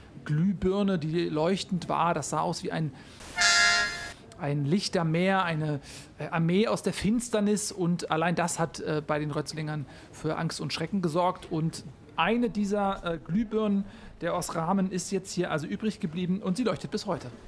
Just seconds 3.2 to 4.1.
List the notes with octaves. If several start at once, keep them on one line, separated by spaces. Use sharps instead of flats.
G#3 F5 G#5 A5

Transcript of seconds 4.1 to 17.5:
ein Lichtermeer, eine äh, Armee aus der Finsternis und allein das hat äh, bei den Rötzlingern für Angst und Schrecken gesorgt und eine dieser äh, Glühbirnen der Osramen ist jetzt hier also übrig geblieben und sie leuchtet bis heute.